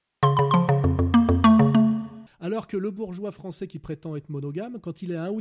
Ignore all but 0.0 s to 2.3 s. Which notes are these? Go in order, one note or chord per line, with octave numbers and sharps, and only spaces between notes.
C#3 C6
C#3 B5
F3 C6
C#3
F2
F2
A#3
F2
A3 C#6
C#3
A3